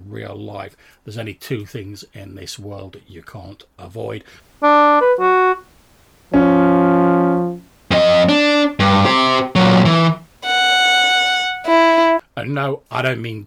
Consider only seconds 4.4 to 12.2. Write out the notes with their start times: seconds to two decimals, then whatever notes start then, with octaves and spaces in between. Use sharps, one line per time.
4.63 D4
5.01 B4
5.19 F#4
6.34 F3 C#4
7.91 F2 D#5
8.29 D4
8.80 G2
9.05 G4 C5
9.56 A#2 F#3
9.85 E3
10.46 F#5
11.66 E4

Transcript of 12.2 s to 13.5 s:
And no, I don't mean